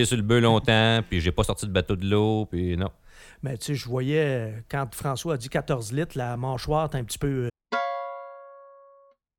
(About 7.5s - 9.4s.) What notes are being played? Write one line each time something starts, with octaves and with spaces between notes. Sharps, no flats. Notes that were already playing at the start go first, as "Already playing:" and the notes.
C#5 F5 B5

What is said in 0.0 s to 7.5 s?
sur le bœuf longtemps, puis j'ai pas sorti de bateau de l'eau, puis non. mais tu sais, je voyais, quand François a dit 14 litres, la mâchoire est un petit peu euh,